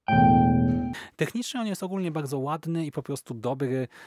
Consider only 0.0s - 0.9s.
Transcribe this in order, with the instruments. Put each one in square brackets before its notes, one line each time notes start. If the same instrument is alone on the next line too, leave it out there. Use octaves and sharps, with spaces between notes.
[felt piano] E1 A2 [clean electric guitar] G5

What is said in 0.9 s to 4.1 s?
Technicznie on jest ogólnie bardzo ładny i po prostu dobry,